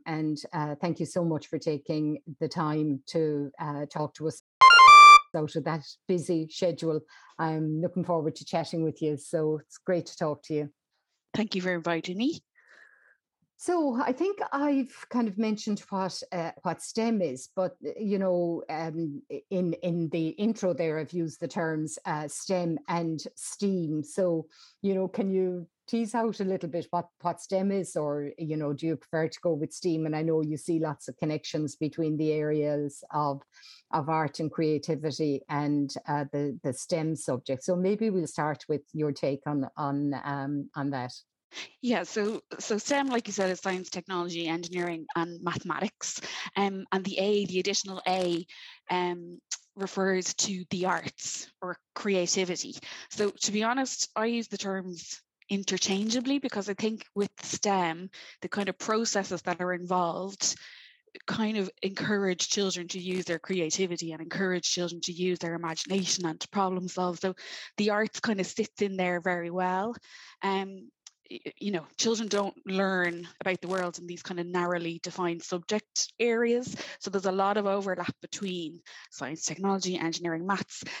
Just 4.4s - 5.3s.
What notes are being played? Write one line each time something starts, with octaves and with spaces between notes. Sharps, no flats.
C6
F6
C6
D6